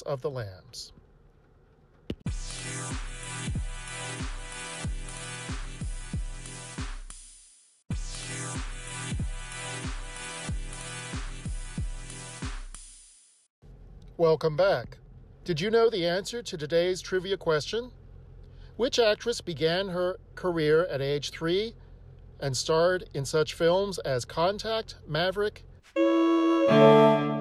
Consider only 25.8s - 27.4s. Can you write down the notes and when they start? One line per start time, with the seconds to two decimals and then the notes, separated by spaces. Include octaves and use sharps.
25.97 E4 C#5
26.68 D3 A3 E5